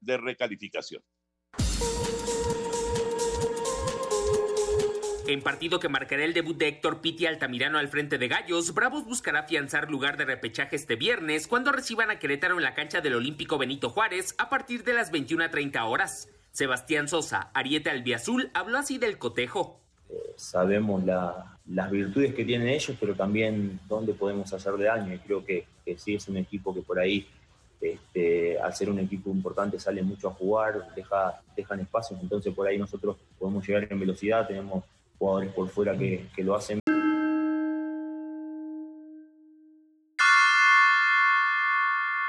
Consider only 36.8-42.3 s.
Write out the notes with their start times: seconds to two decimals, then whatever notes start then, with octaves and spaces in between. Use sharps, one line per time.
36.87 D#4 G6
40.19 C#6 D6 F6 F#6 A6 C7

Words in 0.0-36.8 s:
de recalificación. En partido que marcará el debut de Héctor Pitti Altamirano al frente de Gallos, Bravos buscará afianzar lugar de repechaje este viernes cuando reciban a Querétaro en la cancha del Olímpico Benito Juárez a partir de las 21.30 horas. Sebastián Sosa, Ariete Albiazul, habló así del cotejo. Eh, sabemos las virtudes que tienen ellos, pero también dónde podemos hacerle daño. Y creo que, que sí es un equipo que por ahí este, al ser un equipo importante sale mucho a jugar, deja, dejan espacios, entonces por ahí nosotros podemos llegar en velocidad, tenemos jugadores por fuera que, lo hacen